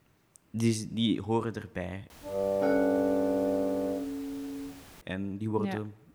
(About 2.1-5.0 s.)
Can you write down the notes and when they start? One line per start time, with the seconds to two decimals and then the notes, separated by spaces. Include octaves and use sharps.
2.23 G2 D4
2.62 C#4 A4 F#5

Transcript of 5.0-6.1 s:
En die worden... Ja.